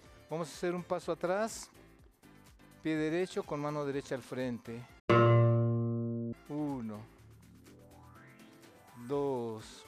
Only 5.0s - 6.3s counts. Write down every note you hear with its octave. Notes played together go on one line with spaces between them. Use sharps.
A#2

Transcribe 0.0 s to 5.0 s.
Vamos a hacer un paso atrás. Pie derecho con mano derecha al frente.